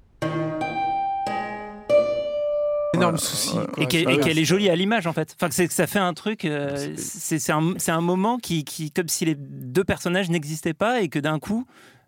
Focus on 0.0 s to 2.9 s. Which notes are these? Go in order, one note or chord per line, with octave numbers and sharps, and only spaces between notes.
D#3
G5
G#3
D5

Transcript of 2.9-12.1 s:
énorme souci. quoi. et qu'elle Ah et qu'elle est jolie à l'image en fait. Enfin, c'est que ça fait un truc. euh, C'est- c'est un, moment qui, qui, comme si les deux personnages n'existaient pas et que d'un coup,